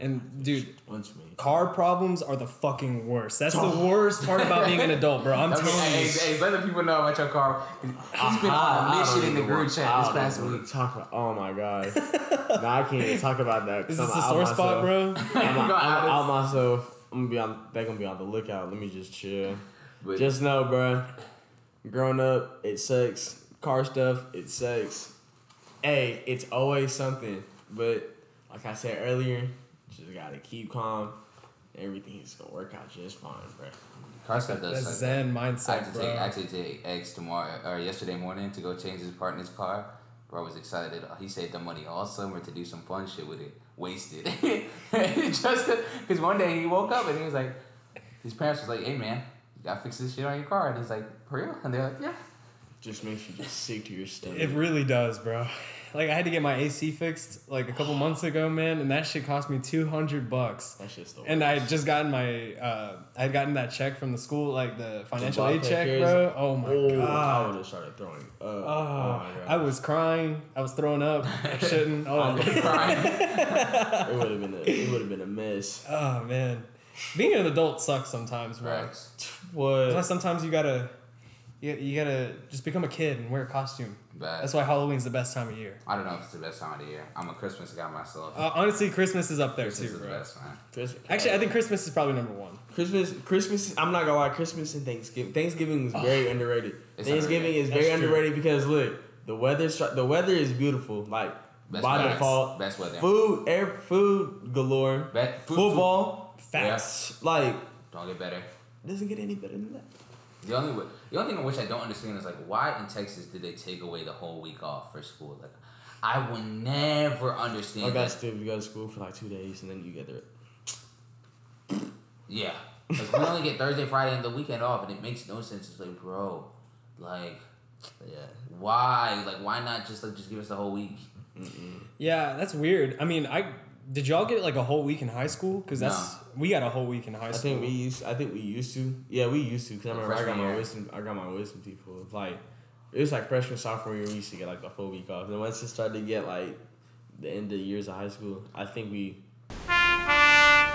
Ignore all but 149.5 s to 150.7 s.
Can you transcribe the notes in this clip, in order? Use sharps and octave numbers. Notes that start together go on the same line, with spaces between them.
F4
D4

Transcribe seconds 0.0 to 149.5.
and dude, What you mean? car problems are the fucking worst. That's the worst part about being an adult, bro. I'm telling hey, you. hey, let the people know about your car. He's ah, been on a mission in the group chat this past week. Talk about, oh my god. nah, I can't even talk about that. 'cause Is this I'm a out sore spot, bro? I'm, Go I'm out. out myself. I'm gonna be on. They're gonna be on the lookout. Let me just chill. But Just know, bro. Growing up, it sucks. Car stuff, it sucks. Hey, it's always something. But like I said earlier, just gotta keep calm. Everything's gonna work out just fine, bro. car stuff does That's suck. Zen I had mindset, to bro. take I had to take X tomorrow or yesterday morning to go change his partner's car. Bro was excited. He saved the money all summer to do some fun shit with it. Wasted. Just because one day he woke up and he was like, his parents was like, "Hey man, you gotta fix this shit on your car." And he's like, "For real?" And they're like, "Yeah." Just makes you just sick to your stomach. It really does, bro. Like I had to get my AC fixed like a couple months ago, man, and that shit cost me two hundred bucks. That's just the And I had just gotten my, uh, I had gotten that check from the school, like the financial aid check, bro. Oh my Oh, I god. would have started throwing up. Oh, Oh, my god. I was crying. I was throwing up. I shouldn't. Oh, I crying. it would have been a it would have been a mess. oh man, being an adult sucks sometimes, bro. That's What? sometimes you gotta, You, you gotta just become a kid and wear a costume. But That's why Halloween's the best time of year. I don't know if it's the best time of the year. I'm a Christmas guy myself. Uh, honestly, Christmas is up there Christmas too, is the bro. best, man. Christmas. Actually, I think Christmas is probably number one. Christmas, Christmas. I'm not gonna lie. Christmas and Thanksgiving. Thanksgiving is very underrated. It's Thanksgiving underrated. is very That's true. underrated because look, the weather. The weather is beautiful. Like Best by weather. default, Best weather. food, air, food galore. Bet- food- football, Facts. like Don't get better. doesn't get any better than that. The only way, the only thing which I don't understand is like why in Texas did they take away the whole week off for school? Like, I would never I understand got that. to you go to school for like two days and then you get there. Yeah, like we only get Thursday, Friday, and the weekend off, and it makes no sense. It's like, bro, like, Yeah. why? Like, why not just like just give us the whole week? Yeah, that's weird. I mean, I did y'all get like a whole week in high school? Because that's No. we got a whole week in high school. I school. think we used. I think we used to. Yeah, we used to. Cause I remember I got Freshman my year. wisdom. I got my wisdom people. Like it was like freshman sophomore year. We used to get like a full week off. And once it started to get like the end of the years of high school, I think we.